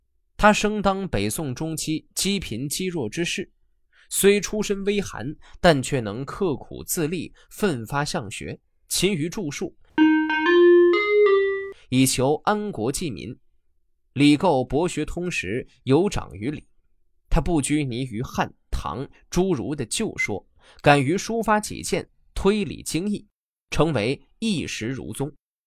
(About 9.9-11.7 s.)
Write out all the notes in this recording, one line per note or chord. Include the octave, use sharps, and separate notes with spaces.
D#4
D#4
F4
G#4
G4